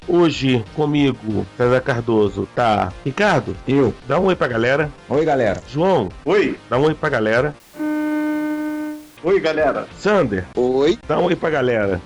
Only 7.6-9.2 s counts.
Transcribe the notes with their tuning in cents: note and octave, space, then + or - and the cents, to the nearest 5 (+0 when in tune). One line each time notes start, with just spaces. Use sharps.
D#4 -45